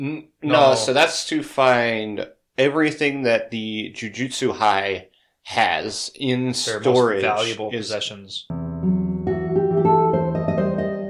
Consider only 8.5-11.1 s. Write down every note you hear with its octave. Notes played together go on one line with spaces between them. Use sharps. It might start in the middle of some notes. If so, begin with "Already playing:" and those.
Already playing: E2 C3
F#3
E3 F#4
G4
E3
G4
A4
E2 C5
D#5
D#5
G3 C5
D#5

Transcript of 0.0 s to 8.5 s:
N- no, No. so that's to find everything that the Jujutsu High has in Their storage most valuable is possessions.